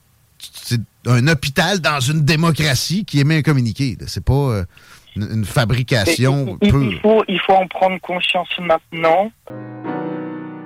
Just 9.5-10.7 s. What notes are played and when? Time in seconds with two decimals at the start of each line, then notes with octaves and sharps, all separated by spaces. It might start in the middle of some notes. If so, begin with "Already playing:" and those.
Already playing: B2 G#3 C4 D#4
9.84 D#3 F#3 B3 D4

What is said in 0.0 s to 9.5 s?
un hôpital dans une démocratie qui émet un communiqué. C'est pas euh, une, une fabrication il, pure. il faut, il faut en prendre conscience maintenant